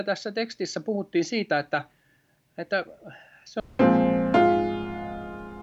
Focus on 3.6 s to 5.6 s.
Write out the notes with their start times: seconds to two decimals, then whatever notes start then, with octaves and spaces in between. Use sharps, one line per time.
3.79 A#2 F3 G#3 C4
4.34 G#2 G#3 F4